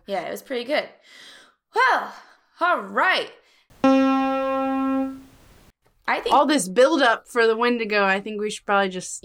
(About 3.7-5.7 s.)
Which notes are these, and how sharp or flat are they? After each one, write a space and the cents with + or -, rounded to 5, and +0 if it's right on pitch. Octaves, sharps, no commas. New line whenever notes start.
C4 +35